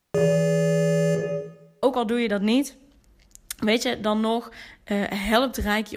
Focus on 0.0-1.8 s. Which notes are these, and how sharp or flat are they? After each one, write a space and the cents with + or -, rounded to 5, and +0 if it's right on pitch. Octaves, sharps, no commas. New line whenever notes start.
E3 +0 G#4 +0 D5 -30